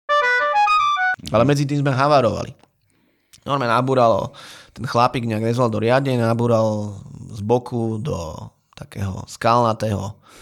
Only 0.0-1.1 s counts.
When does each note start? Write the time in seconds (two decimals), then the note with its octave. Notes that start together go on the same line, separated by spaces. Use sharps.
0.09 D5
0.22 B4
0.40 D5
0.54 G#5
0.67 D#6
0.79 D6
0.97 F#5